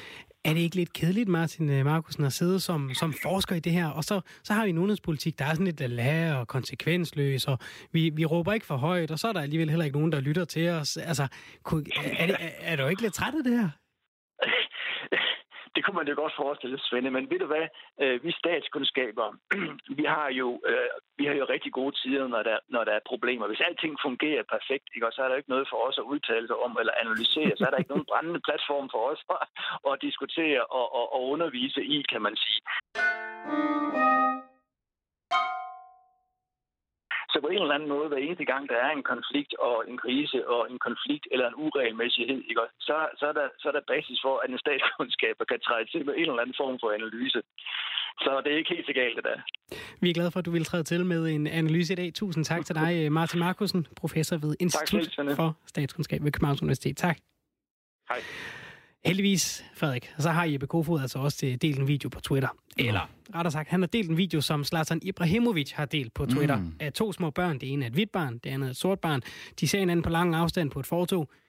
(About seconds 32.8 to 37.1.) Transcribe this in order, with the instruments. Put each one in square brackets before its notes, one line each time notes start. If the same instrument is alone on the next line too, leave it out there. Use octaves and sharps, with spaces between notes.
[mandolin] A3 F4 F#6
[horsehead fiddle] D4 D#4
C4 D#5
[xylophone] F5 F#5 C6 D#6 F6 C#7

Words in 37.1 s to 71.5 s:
Så på en eller anden måde, hver eneste gang, der er en konflikt og en krise og en konflikt eller en uregelmæssighed, ikke, så, så, er der, så er der basis for, at en statskundskaber kan træde til med en eller anden form for analyse. Så det er ikke helt så galt, det der. Vi er glade for, at du vil træde til med en analyse i dag. Tusind tak til dig, Martin Markusen, professor ved Institut for Statskundskab ved Københavns Universitet. Tak. Hej. Heldigvis, Frederik, så har Jeppe Kofod altså også delt en video på Twitter. Eller rettere sagt, han har delt en video, som Zlatan Ibrahimovic har delt på Twitter, mm. af to små børn. Det ene er et hvidt barn, det andet er et sort barn. De ser hinanden på lang afstand på et fortog.